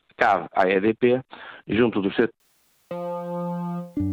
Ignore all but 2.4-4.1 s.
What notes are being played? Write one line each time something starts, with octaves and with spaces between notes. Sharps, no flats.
F3
F#2 D4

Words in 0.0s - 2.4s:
Cabe à EDP, junto dos